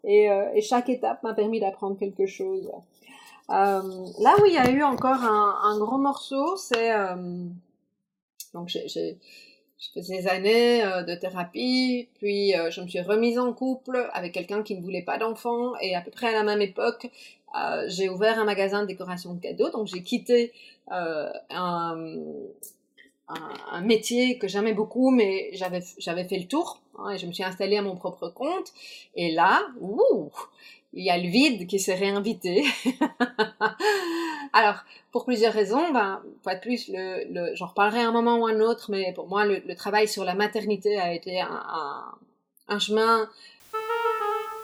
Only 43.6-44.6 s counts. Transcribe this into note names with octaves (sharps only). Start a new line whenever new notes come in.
A4
A#4
A4
G#4
A4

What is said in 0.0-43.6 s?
Et, euh, et chaque étape m'a permis d'apprendre quelque chose. Euh, là où il y a eu encore un, un gros morceau, c'est euh, donc j'ai fait des années de thérapie, puis je me suis remise en couple avec quelqu'un qui ne voulait pas d'enfants et à peu près à la même époque, j'ai ouvert un magasin de décoration de cadeaux, donc j'ai quitté un, un, métier que j'aimais beaucoup, mais j'avais j'avais fait le tour hein, et je me suis installée à mon propre compte. Et là, ouh, il y a le vide qui s'est réinvité. Alors, pour plusieurs raisons, ben, pas de plus, le, le j'en reparlerai un moment ou un autre, mais pour moi, le, travail sur la maternité a été un, un, un chemin